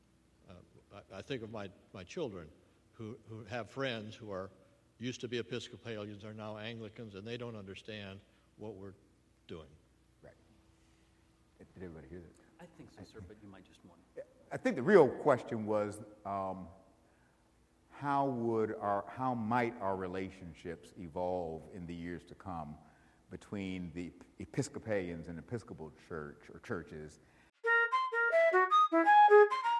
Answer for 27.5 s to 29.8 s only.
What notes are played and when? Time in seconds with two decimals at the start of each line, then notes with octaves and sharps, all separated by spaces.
27.64 A#4
27.92 C6
28.12 A#4
28.32 E5
28.53 F#4
28.70 D#6
28.92 E4
29.05 G#5
29.29 G#4
29.51 C6
29.64 A#5